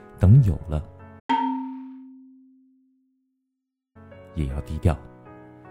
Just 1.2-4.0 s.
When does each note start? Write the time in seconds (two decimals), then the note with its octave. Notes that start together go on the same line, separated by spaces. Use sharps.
1.29 C4 A#5